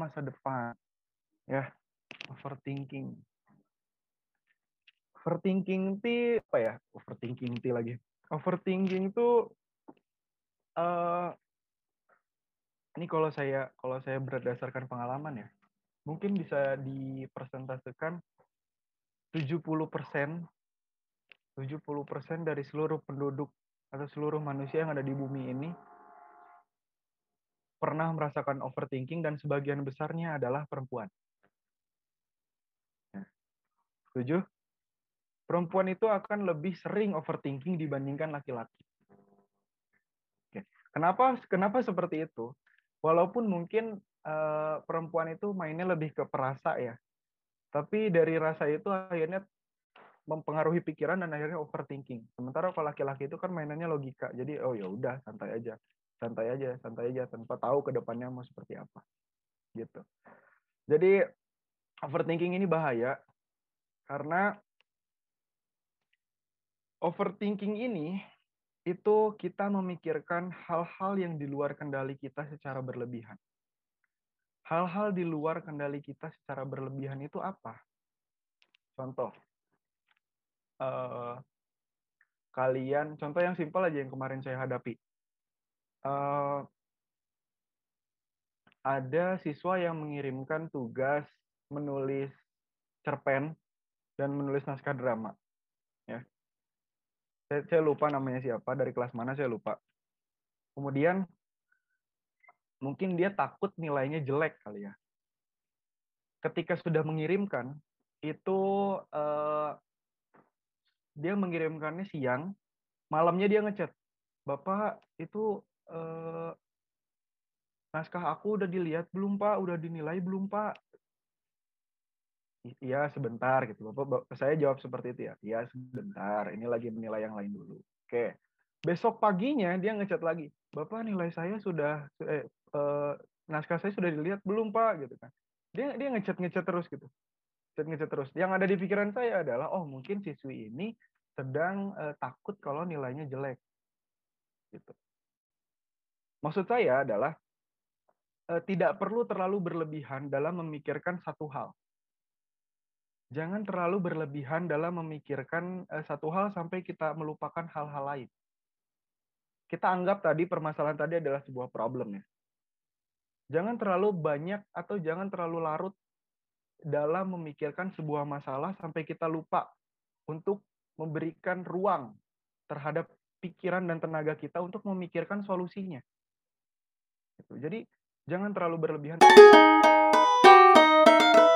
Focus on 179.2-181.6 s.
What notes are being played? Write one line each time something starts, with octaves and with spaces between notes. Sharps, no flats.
F#4 G#5
A5
G#4 G#5
D#4
D#4
B4
F#4 G4 G5
D#4 D#5
D#4 E5
F5
B4 E5